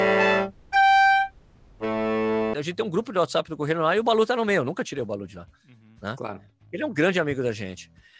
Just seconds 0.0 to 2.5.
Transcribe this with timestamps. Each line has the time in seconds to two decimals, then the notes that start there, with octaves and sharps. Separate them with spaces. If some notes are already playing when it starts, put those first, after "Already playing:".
Already playing: A2 G3
0.19 A5
0.74 G5
1.81 A2 A3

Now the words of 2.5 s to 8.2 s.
A gente tem um grupo de WhatsApp do Correio lá e o Balu tá no meio. Eu nunca tirei o Balu de lá. Uhum. Né? Claro. Ele é um grande amigo da gente.